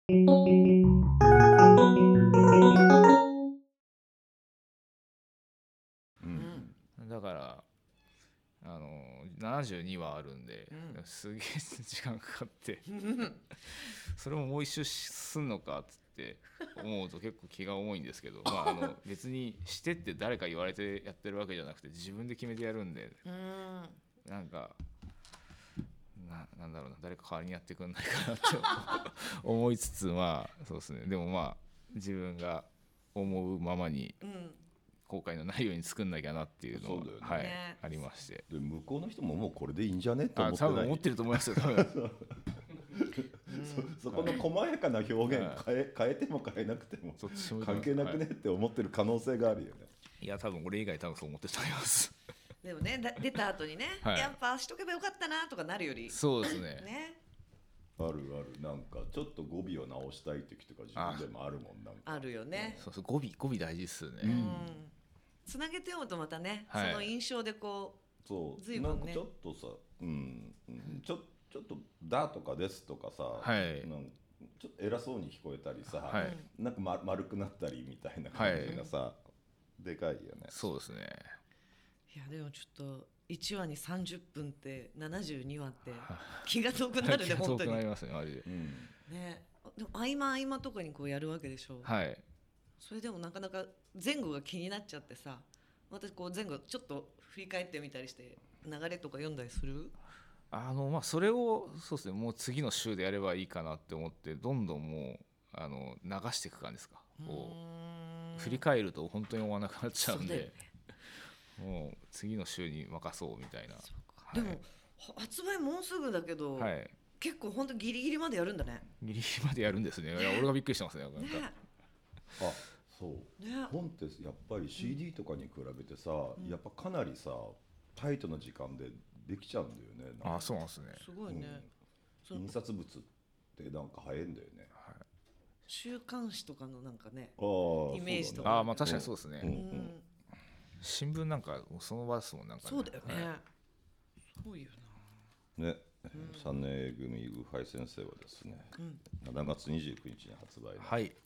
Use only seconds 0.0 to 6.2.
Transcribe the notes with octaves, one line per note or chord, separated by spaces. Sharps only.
F#3
C#4
F#3
F#3
C#2
C#2
A#2 G#4 G#5
F#5
A#2 G#4 G#5
F#5
F#3 G#4 G#5
F#3 B3 B4
F#3
A#2
F#3 A#4
B4
F#3 A#4
B3 B4
F#3
F#4 F#5
C#4 G#4 G#5
A#4 A#5
C#4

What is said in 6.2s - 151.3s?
うん。だから あの72話あるんで、すげえ時間かかって。それももう一周すんのかっつって思うと結構気が重いんですけど、まあ、あの別にしてって誰か言われてやってるわけじゃなくて自分で決めてやるんでうん。なんかななんだろうな誰か代わりにやってくんないかなって思いつつまあそうですね。でもまあ自分が思うままにうん後悔のないように作んなきゃなっていうのそうだよね。は、はいね。ありまして。で向こうの人ももうこれでいいんじゃね？って思あってない多分思ってると思いますよそ そこの細やかな表現はい。変え変えても変えなくても関係なくねって思ってる可能性があるよね。い。や多分俺以外多分そう思ってると思います。でもねだ出た後にね、はい。やっぱしとけばよかったなとかなるより。そうですね。ねあるあるなんかちょっと語尾を直したい時とか自分でもあるもんなんか。あるよね。そうそう語尾語尾大事っすよね、うん。つなげて読むとまたね、はい。その印象でこそう。随分ね。なんかちょっとさ、うん、うん。ちょちょっと「だ」とか「です」とかさ、はい。なんかちょっと偉そうに聞こえたりさ、はい。なんか、ま、丸くなったりみたいな感じがさ、でかいよね。そうですね。ういやでもちょっと1話に30分って72話って 気が遠くなるね本当に遠くなりますねマジでうん。ね。でも合間合間とかにこうやるわけでしょ？はい。それでもなかなか前後が気になっちゃってさ私こう前後ちょっと振り返ってみたりして流れとか読んだりする？あのまあそれをそうですねもう次の週でやればいいかなって思ってどんどんもうあの流していく感じですか？こう振り返ると本当に終わらなくなっちゃうんそうもう次の週に任そうみたいな。でもは発売もうすぐだけど、はい。結構本当ギリギリまでやるんだね。ギリギリまでやるんですね。いや俺がびっくりしてますねなんか。ね。あそう、ね。本ってやっぱり CD とかに比べてさ、やっぱかなりさ タイトな時間でできちゃうんだよねあか。そうなんですね。すごいね、その印刷物ってなんか早いんだよね、週刊誌とかのなんかねああイメージとか。ああまあ確かにそうですね、うん。うん新聞なんかその場ですもんなんか、そうだよね、はい。そうよね、三年組ウハイ先生はですね、7月29日に発売の、はい。